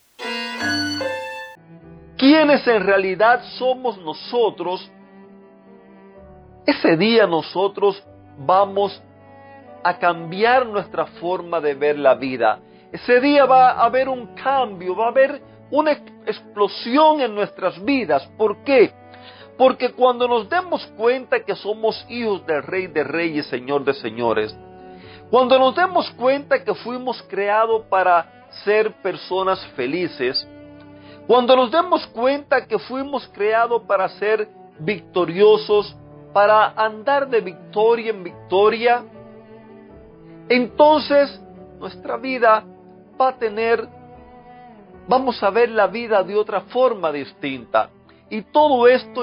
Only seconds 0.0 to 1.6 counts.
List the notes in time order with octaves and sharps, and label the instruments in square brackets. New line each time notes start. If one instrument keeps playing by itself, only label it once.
[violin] A#3 B4
[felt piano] G2 G#6 [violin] F#6
[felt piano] C5 [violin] A5